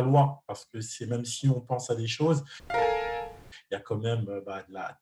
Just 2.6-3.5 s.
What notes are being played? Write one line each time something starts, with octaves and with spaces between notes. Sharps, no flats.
A4 A#4 F5 G#5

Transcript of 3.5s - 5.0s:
il y a quand même euh, bah, de la